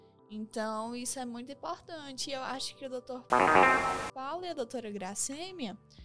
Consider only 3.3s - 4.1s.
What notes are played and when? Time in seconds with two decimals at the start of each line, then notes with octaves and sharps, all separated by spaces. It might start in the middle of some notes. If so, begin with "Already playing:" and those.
3.32 B2
3.40 F#2
3.47 D#3
3.55 F#2
3.63 C4